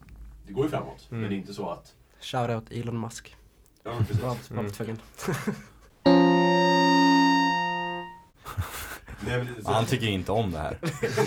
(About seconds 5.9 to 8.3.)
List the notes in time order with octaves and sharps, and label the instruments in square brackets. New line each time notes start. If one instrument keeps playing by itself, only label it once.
[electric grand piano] F3 [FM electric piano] C#4 [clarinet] A#5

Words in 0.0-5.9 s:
det går ju framåt. Mm. Men det är inte så att, Shoutout Elon Musk. ja precis. Var, var Mm. tvungen.